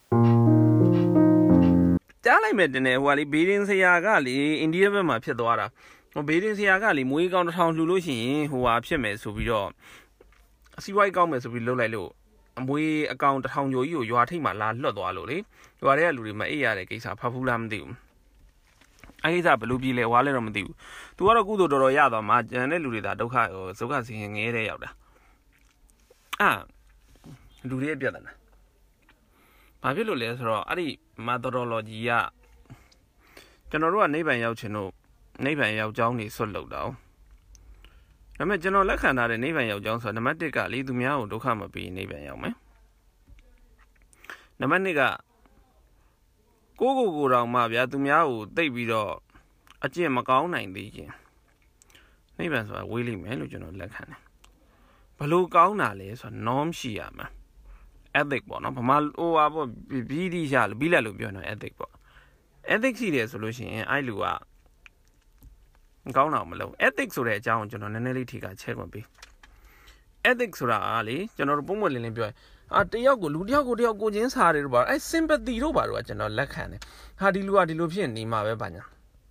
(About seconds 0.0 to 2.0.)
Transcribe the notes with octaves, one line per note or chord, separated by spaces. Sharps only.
A#2
D#4
F3
D#4
F2